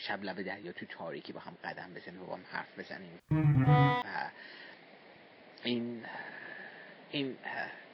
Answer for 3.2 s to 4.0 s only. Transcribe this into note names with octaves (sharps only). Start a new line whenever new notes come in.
D#3
D3
C3
D3 B3
C#3